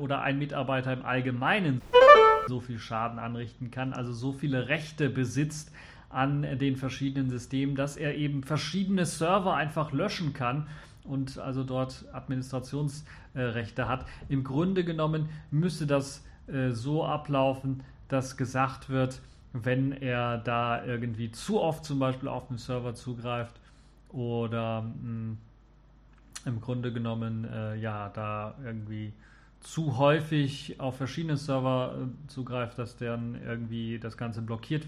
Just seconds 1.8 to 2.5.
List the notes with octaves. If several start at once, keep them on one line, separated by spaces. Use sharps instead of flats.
B4
C5
D5
A4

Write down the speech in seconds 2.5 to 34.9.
so viel Schaden anrichten kann, also so viele Rechte besitzt an den verschiedenen Systemen, dass er eben verschiedene Server einfach löschen kann und also dort Administrationsrechte hat. Im Grunde genommen müsste das äh, so ablaufen, dass gesagt wird, wenn er da irgendwie zu oft zum Beispiel auf den Server zugreift, oder mh, hm, im Grunde genommen äh, ja da irgendwie zu häufig auf verschiedene Server äh, zugreift, dass dann irgendwie das Ganze blockiert